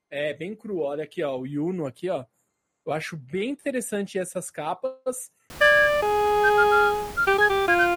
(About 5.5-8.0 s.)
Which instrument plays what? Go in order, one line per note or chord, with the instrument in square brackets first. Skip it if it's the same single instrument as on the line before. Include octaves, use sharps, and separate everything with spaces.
[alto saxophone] D5 [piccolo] G#6
[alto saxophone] G#4
[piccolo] G6
F6
F6
F6
[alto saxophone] G4 [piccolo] G6
[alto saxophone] G#4 [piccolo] G#6
[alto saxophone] G4
[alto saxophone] F4 [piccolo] G#6
[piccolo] G6